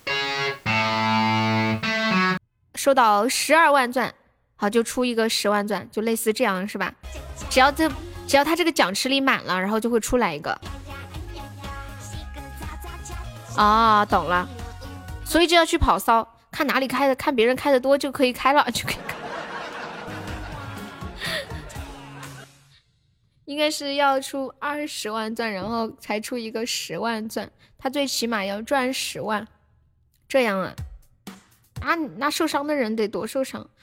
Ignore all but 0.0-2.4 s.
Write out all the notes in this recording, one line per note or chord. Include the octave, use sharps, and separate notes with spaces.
G#4 C#5
A2
A3
F#3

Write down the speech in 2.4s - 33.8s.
收到十二万钻，好就出一个十万钻，就类似这样是吧？只要这只要他这个奖池里满了，然后就会出来一个。哦，懂了，所以就要去跑骚。看哪里开的，看别人开的多就可以开了，就可以开。应该是要出二十万钻，然后才出一个十万钻，他最起码要赚十万。这样啊？啊，那受伤的人得多受伤？